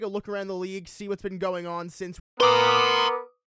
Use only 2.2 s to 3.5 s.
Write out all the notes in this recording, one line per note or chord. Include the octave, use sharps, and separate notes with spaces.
B3 A#4 B4 A#5 C6 D6 D#6